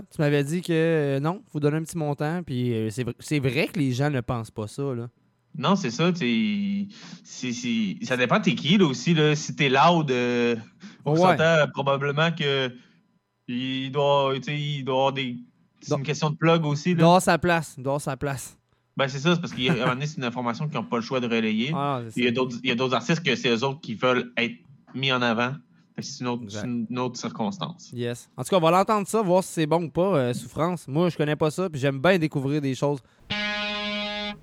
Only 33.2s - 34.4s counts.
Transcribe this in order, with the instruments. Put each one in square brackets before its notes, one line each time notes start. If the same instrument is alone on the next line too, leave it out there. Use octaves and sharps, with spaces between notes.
[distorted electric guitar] G#3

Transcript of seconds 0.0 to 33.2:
Tu m'avais dit que euh, non, faut donner un petit montant. Puis euh, c'est vrai- que les gens ne pensent pas ça, là. Non, c'est ça, ça dépend t'es qui, là, aussi, là. Si t'es loud, euh, on Ouais. s'entend probablement que il doit, il avoir des... C'est une question de plug aussi, Il là. doit avoir sa place. Il doit avoir sa place. Ben, c'est ça, c'est parce qu'à un moment donné, c'est une information qu'ils n'ont pas le choix de relayer. Ah, il y a d'autres il y a d'autres artistes que c'est eux autres qui veulent être mis en avant. C'est une autre, c'est une autre circonstance. Yes. En tout cas, on va l'entendre ça, voir si c'est bon ou pas, euh, Souffrance. Moi, je connais pas ça, puis j'aime bien découvrir des choses